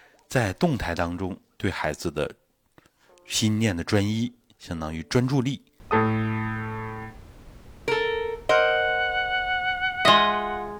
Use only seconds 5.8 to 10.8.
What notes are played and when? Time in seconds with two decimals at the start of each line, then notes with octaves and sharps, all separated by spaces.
5.91 A2 A4 D#6
7.88 A4 A#4
8.49 A#4 C5 D#5 F#5
10.05 G#3 F4 D#5 E5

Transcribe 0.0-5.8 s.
在动态当中，对孩子的心念的专一，相当于专注力，